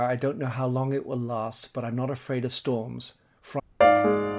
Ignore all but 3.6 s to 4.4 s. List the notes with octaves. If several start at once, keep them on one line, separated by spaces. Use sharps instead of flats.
G#2 D5 F5
G#3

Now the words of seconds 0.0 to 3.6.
I don't know how long it will last, but I'm not afraid of storms, for